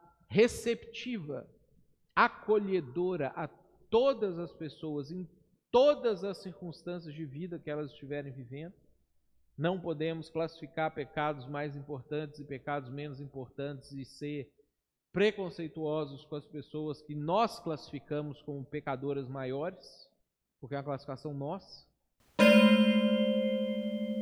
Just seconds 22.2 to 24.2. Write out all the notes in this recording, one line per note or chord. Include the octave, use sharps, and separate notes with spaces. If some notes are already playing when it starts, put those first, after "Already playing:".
G#3 A3 C5 D5 C7 G7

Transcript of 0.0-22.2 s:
receptiva, acolhedora a todas as pessoas, em todas as circunstâncias de vida que elas estiverem vivendo. Não podemos classificar pecados mais importantes e pecados menos importantes e ser preconceituosos com as pessoas que nós classificamos como pecadoras maiores, porque é uma classificação nossa.